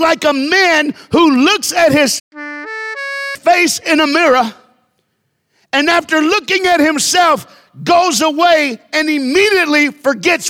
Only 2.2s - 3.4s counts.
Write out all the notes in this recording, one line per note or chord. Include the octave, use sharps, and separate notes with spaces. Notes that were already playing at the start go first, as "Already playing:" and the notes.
D4
A4
C#5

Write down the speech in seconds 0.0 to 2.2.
like a man who looks at his